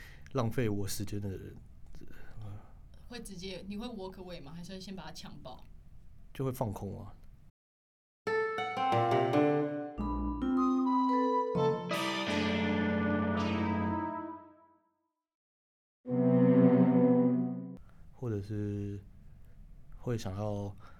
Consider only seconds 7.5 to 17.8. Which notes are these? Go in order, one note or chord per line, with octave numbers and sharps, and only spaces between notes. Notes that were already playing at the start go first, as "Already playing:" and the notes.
A4
F#5
C4
A#2
C3
D3
A#1 G#3 D4 B5
C4 F4
C6 D#6
B5
A4 B4
C#3 F3 A#3 A4 D#5 C6
G3 E4 D5 D#6
F#2 G#3 A3 D4
D#4 E4
C3 F#3 B3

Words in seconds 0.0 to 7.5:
浪费我时间的人 会直接你会 work away 吗？还是会先把他抢爆？就会放空啊，